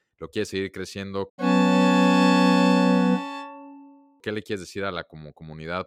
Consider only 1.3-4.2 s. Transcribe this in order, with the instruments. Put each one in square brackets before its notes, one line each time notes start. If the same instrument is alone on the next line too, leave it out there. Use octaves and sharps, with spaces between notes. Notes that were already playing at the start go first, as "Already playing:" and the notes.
[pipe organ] F#3 B3 B4 [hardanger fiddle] C#4 A5